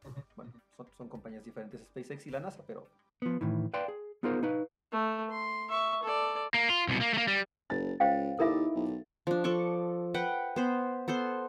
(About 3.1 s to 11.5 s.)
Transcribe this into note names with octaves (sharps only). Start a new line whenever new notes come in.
F3 B3
A2 D#3 E3
B4 D5 F5 G5 A5 C6
G#4
B3 D#4 F4 G#4 A#4 C5
D#4 B4 F5
A3 A4
C6
E5 C#6
A4 D5
A#3
F4
C2 B2
A#3
A3 A#3
G3
F#1 A6
C#2 C5 F5 G5
D#2 D#4 E4 A4 A#4 E5 D6
B1
F3 D4
F3 A4 D5 C#6
B4 F#5 G5
B3 C5 B5
B3 A4 C5 C6